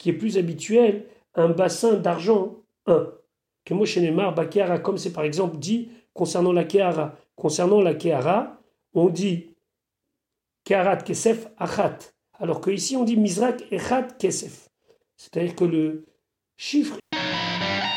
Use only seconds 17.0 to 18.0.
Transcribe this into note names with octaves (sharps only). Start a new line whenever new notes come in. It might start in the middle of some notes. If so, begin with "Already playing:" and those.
D#4 C#5
F3 B5
G2 G3
F#5 A#5